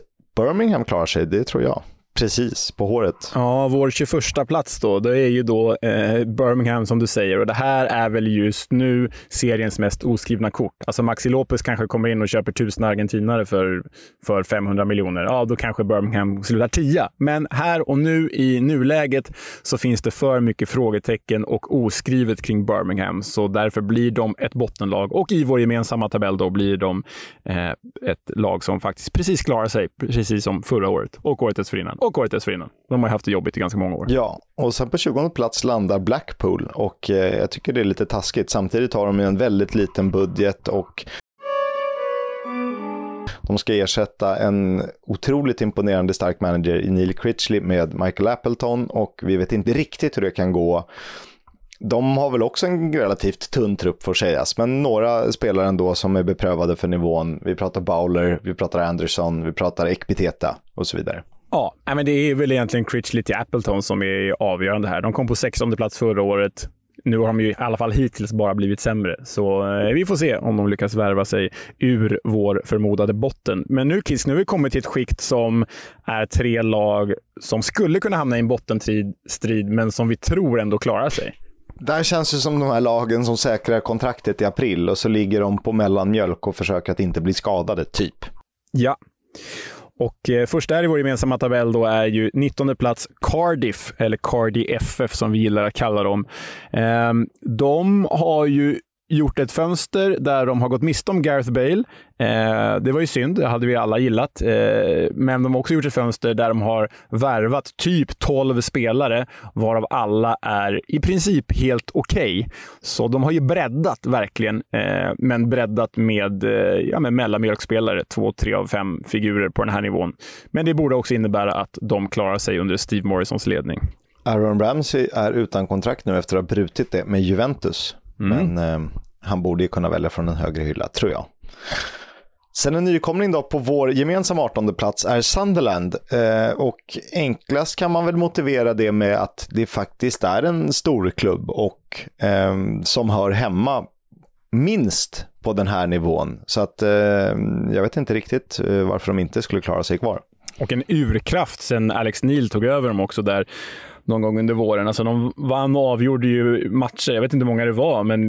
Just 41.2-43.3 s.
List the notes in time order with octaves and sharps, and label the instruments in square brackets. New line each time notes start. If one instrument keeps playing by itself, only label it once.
[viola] C#5 D5
B4 C#5
B3 D6
G#3 D4